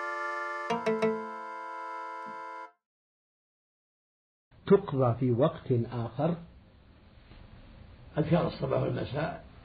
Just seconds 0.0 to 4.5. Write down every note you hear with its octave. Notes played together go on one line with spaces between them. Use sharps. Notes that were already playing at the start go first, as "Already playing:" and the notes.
Already playing: F4 A4 D5 F5
A#3 E4 A4 C5 F5
A3
A3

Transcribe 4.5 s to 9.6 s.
تقضى في وقت آخر؟ أذكار الصباح والمساء